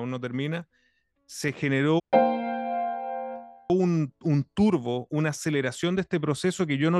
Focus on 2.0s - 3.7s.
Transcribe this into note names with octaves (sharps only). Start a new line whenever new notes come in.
A#3 C5 F5 G5